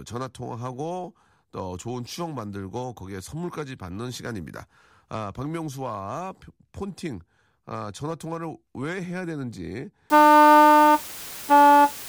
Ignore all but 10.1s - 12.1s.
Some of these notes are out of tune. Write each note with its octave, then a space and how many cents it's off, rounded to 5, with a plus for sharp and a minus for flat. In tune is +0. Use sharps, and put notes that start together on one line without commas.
D4 +40
D4 -30